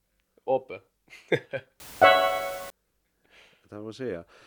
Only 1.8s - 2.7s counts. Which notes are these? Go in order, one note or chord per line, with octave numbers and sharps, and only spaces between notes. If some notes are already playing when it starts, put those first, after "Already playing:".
C#5 E5 F#5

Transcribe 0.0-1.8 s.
åpe.